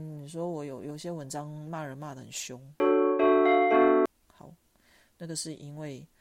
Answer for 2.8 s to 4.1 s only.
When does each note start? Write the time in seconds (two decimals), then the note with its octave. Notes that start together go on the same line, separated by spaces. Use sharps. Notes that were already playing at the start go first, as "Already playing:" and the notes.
Already playing: D4 F#4 A4 C#5
3.19 D4 F#4 A4 E5
3.46 F5
3.70 B3 D4 F#4 A4 E5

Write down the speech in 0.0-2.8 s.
你说我有有些文章骂人骂的很凶，